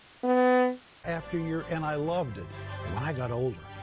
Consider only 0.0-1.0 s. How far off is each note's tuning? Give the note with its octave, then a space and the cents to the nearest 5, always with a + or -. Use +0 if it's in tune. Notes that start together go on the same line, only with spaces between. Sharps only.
B3 +30